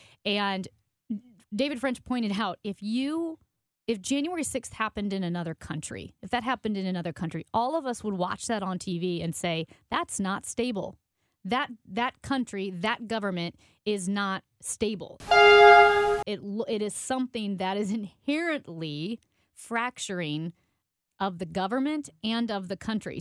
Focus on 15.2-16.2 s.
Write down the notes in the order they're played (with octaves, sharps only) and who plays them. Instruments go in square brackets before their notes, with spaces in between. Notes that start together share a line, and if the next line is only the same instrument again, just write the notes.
[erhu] G#4 [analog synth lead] F5